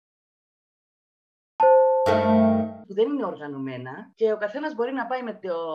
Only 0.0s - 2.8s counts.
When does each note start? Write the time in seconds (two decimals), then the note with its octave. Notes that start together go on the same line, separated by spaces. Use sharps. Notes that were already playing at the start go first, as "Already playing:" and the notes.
1.60 C5 A5
2.06 G2 D#3 A3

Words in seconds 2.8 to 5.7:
που δεν είναι οργανωμένα και ο καθένας μπορεί να πάει με το,